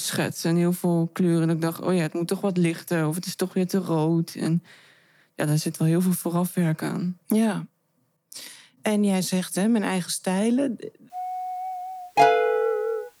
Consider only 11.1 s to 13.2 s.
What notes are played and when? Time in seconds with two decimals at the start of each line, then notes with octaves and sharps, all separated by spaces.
11.13 F#5
12.17 A4 B4 F5 G#5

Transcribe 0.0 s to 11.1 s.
schetsen en heel veel kleuren. En ik dacht, oh ja, het moet toch wat lichter of het is toch weer te rood. En ja, daar zit wel heel veel voorafwerk aan. Ja. En jij zegt, hè, mijn eigen stijlen.